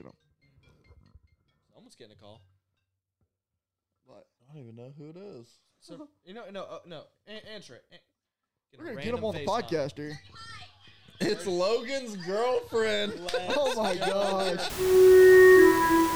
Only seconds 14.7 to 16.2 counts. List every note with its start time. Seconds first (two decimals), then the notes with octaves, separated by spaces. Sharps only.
14.78 F#4
15.57 E4
15.89 E4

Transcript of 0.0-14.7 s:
them. Someone's getting a call. But I don't even know who it is. So you know, no, uh, no, a- answer it. A- we're gonna get him on the podcast here. It's Logan's girlfriend. FaceTime. Oh my Let's